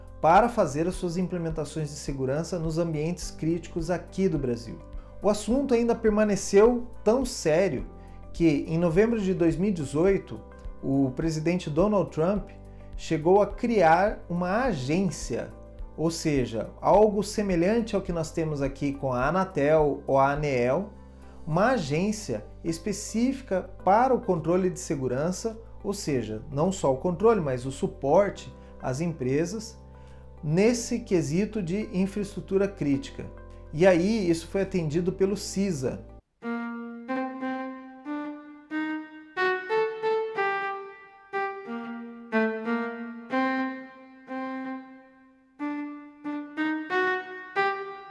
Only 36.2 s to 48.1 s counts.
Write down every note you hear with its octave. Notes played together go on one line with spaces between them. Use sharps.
A#3
C4
C4
D4
D#4
F#4
A4
A4
G4
G4
A#3
A3
A#3
C4
C4
D4
D4
D#4
F#4
G4